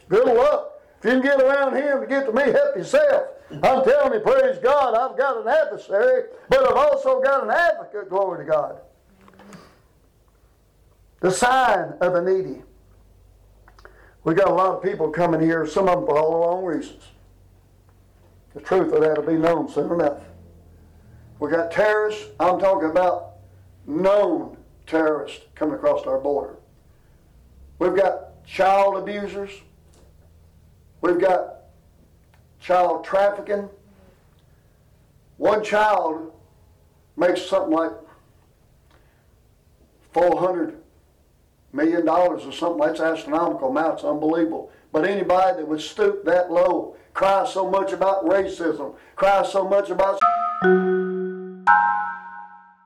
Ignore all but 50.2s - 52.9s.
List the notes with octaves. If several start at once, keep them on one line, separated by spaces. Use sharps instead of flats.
F5 D#6 E6
F#3 F#4
G#5 A#5 C6 E6 F#6 G6